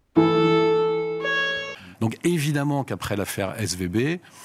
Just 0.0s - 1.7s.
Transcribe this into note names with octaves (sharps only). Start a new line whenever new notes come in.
E3 A4
C#5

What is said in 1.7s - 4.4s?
Donc évidemment qu'après l'affaire SVB,